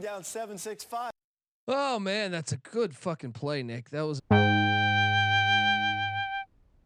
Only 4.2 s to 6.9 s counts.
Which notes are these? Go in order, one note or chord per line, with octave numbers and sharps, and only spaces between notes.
G#2 G5